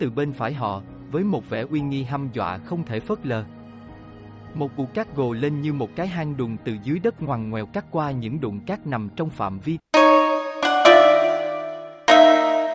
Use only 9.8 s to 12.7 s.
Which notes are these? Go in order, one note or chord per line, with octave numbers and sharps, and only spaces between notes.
D#4 C#5
D4 F#5
D#3 F4 D5 E5
A#3 D#4 E5